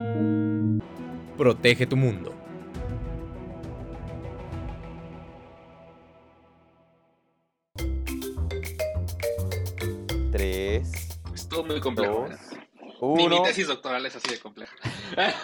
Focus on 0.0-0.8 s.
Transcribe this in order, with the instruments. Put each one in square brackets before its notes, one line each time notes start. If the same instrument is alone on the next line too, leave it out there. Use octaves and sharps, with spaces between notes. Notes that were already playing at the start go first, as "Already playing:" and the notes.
Already playing: [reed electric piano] A2 [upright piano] A#3
[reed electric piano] A3 D#4
A2